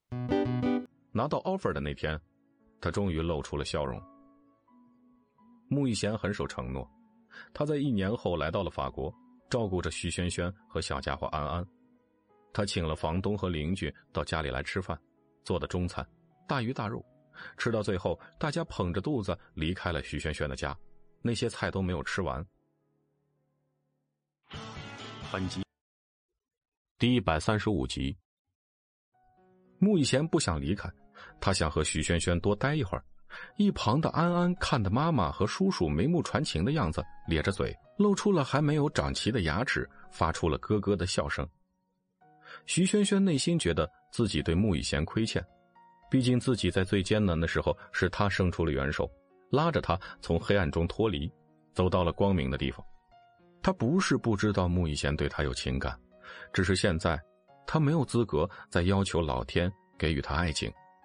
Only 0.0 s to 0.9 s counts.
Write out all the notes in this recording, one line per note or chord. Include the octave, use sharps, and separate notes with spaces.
B2
B3 D4 G4
B2
B3 D4 G4